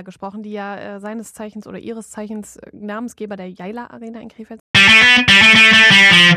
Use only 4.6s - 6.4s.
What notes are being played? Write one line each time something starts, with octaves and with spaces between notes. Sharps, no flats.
G3
A3
B3
G3
A3
A3
A3
G3
F3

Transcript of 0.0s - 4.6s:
gesprochen, die ja äh, seines Zeichens oder ihres Zeichens äh, Namensgeber der Jaila Arena in Krefeld